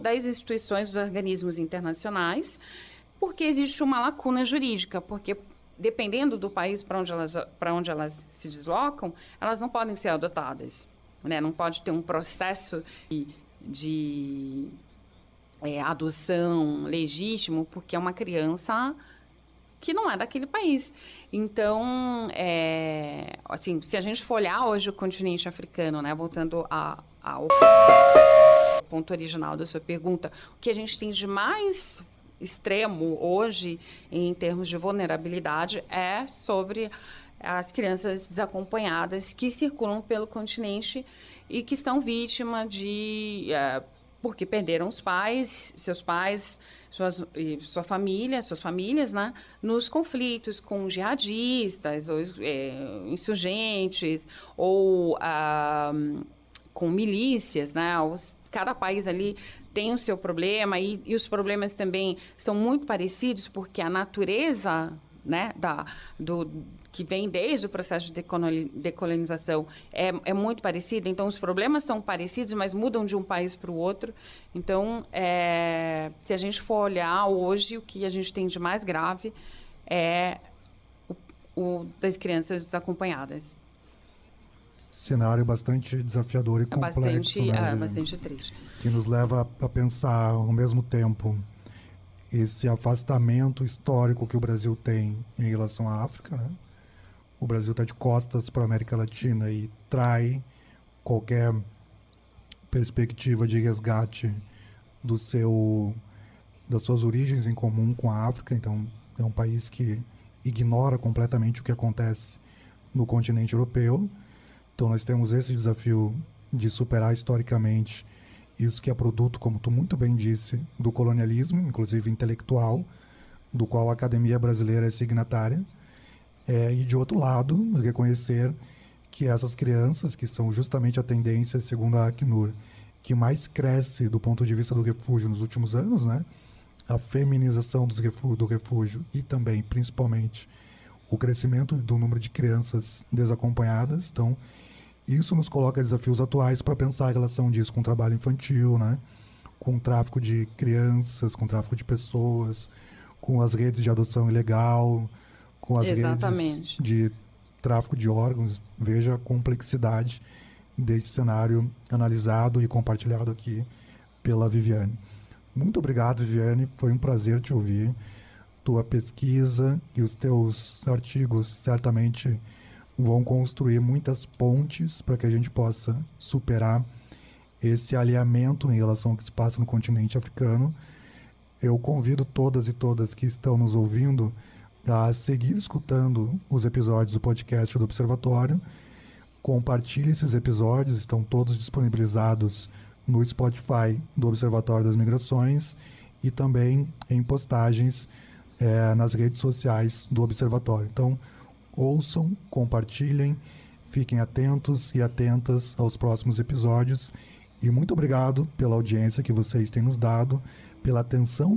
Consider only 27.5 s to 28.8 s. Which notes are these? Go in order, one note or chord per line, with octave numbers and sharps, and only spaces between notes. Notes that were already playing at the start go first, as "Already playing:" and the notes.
Already playing: C#5
E5
F5
D#5